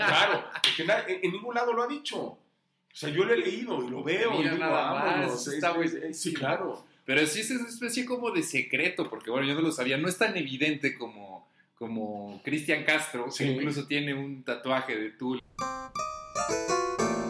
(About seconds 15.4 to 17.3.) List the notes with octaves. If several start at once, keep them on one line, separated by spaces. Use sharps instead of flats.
C4 D6
D#5 D6
D5 D#5 F5 A5
E4 A4 B4
F4 F#4 B4
A1 A#2 A3 A4 G5 D6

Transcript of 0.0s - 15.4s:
Claro, porque en, ningún lado lo ha dicho. O sea, yo lo he leído y lo veo y digo, vámonos. Está sí, claro. Pero sí es una especie como de secreto, porque bueno, yo no lo sabía. No es tan evidente como, como Cristian Castro, que incluso tiene un tatuaje de Tull